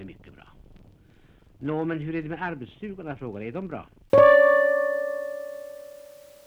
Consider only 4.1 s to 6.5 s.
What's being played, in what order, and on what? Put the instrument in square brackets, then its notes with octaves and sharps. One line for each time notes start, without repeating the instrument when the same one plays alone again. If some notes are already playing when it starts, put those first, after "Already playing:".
[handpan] C#5 D5